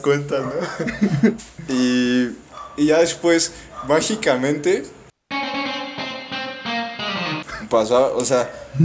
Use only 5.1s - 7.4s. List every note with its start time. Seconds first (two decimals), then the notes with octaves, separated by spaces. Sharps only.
5.32 C#4
5.43 C4
5.55 C#4
5.66 C4
5.99 C4
6.32 C4
6.66 A#3
7.00 G#3
7.08 G3
7.17 F3
7.25 D#3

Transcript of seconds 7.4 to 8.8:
pasaba, o sea,